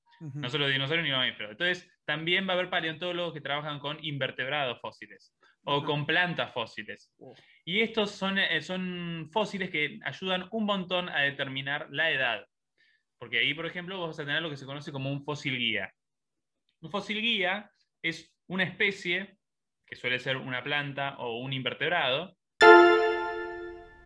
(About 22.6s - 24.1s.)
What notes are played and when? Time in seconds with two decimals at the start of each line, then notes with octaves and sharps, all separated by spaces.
22.61 F4 A4 F6 A6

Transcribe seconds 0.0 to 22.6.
no solo dinosaurios ni mamíferos. Entonces, también va a haber paleontólogos que trabajan con invertebrados fósiles o con plantas fósiles. Y estos son, eh, son fósiles que ayudan un montón a determinar la edad. Porque ahí, por ejemplo, vos vas a tener lo que se conoce como un fósil guía. Un fósil guía es una especie, que suele ser una planta o un invertebrado,